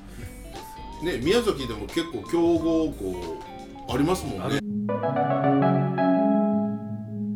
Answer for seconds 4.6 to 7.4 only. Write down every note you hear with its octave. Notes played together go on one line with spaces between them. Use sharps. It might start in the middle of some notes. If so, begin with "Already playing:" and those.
Already playing: G#3
A2
B3 B4 D5
E5 G#5
C#3
D5 F#5
C#3 C#5 E5
C#3 D5 F#5
F#3 E5 G#5
F#3
C#4 E5 G#5
G#3
G#3
A2
A2
A2
G#3